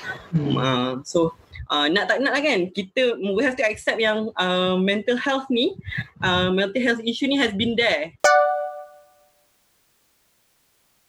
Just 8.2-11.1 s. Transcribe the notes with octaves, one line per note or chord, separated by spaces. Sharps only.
D5 F#5